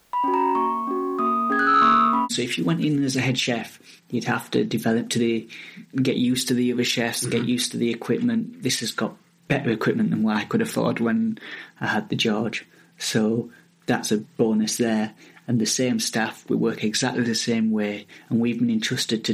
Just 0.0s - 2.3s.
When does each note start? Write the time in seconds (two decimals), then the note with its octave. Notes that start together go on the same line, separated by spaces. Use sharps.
0.13 B5
0.24 C#4 F#4
0.34 A#5
0.55 A#3 C#6
0.87 C#4 F#4
1.19 A#3 D#6
1.50 C#4 G#4 G#6
1.59 F#6
1.67 E6
1.74 D#6
1.82 A#3 C#6
2.13 C#4 B5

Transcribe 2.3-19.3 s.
So if you went in as a head chef, you'd have to develop to the, get used to the other chefs, get mm-hmm. used to the equipment. This has got better equipment than what I could afford when I had the George. So that's a bonus there. And the same staff, we work exactly the same way, and we've been entrusted to